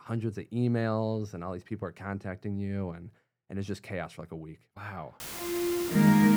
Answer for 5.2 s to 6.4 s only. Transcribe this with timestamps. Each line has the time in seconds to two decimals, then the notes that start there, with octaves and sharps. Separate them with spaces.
5.33 F4
5.88 D#3 G#3 A#3 A#4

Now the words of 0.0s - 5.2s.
hundreds of emails and all these people are contacting you and and it's just chaos for like a week wow.